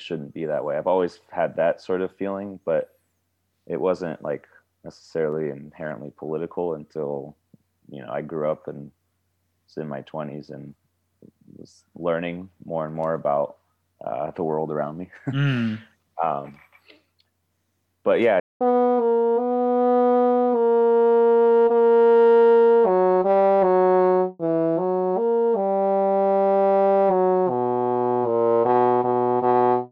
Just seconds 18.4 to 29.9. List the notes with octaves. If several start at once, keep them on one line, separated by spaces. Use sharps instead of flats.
B3
A#3
B3
A#3
A#3
F#3
G3
F#3
E3
F#3
A#3
G3
F#3
B2
A#2
B2
B2
B2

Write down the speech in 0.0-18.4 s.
shouldn't be that way i've always had that sort of feeling but it wasn't like necessarily inherently political until you know i grew up and was in my 20s and was learning more and more about uh, the world around me mm. um, but yeah